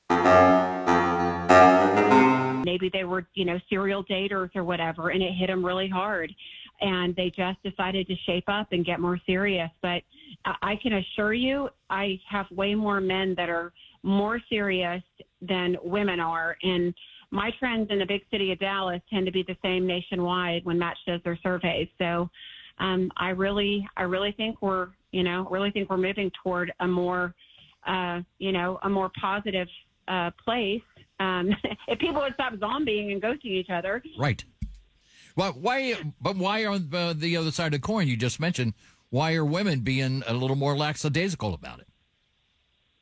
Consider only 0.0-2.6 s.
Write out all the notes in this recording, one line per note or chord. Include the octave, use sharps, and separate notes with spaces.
F2
F#2
F2
F2
F#2
G2
G#2
C3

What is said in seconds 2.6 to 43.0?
Maybe they were, you know, serial daters or whatever, and it hit them really hard. And they just decided to shape up and get more serious. But I I can assure you, I have way more men that are more serious than women are, and my trends in the big city of Dallas tend to be the same nationwide when Match does their surveys. So, um, I really, I really think we're, you know, really think we're moving toward a more, uh, you know, a more positive, uh, place. Um, if people would stop zombieing and ghosting each other. Right. Well, why? But why on uh, the other side of the coin? You just mentioned why are women being a little more lackadaisical about it?